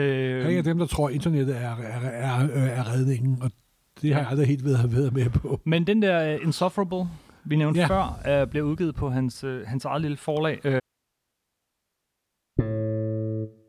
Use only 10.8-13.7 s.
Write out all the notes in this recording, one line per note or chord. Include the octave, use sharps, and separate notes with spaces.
A2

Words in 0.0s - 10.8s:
Øh, Jeg er dem, der tror, at internettet er, er, er, er, redningen, og det har jeg aldrig helt have været med på. Men den der uh, Insufferable, vi nævnte Ja. før, uh, blev udgivet på hans, uh, hans eget lille forlag,